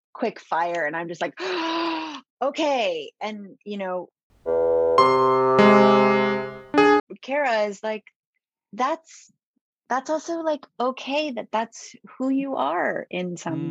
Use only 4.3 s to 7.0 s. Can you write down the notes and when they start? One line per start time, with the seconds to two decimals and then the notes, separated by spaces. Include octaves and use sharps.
4.46 E2
4.98 C3 C6
5.59 G#3
6.74 D4 G#4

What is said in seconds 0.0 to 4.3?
quick fire and I'm just like okay and you know